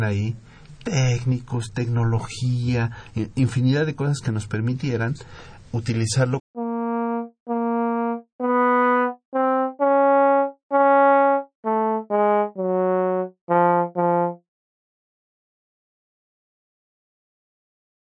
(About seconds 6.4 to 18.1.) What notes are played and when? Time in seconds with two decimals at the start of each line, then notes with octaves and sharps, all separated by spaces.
6.57 A#3
7.49 A#3
8.41 B3
9.34 C4
9.81 C#4
10.72 C#4
11.65 A3
12.11 G#3
12.57 F#3
13.50 F3
13.97 F3